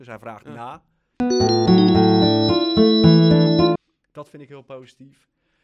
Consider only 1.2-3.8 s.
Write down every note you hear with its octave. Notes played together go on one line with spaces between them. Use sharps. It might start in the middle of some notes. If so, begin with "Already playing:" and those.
Already playing: B3
F#4
A2
F4
F#3 E4
D#4
E4
A2
D4
F4
A3
E3
D4
F4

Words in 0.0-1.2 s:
Dus hij vraagt Ja. na.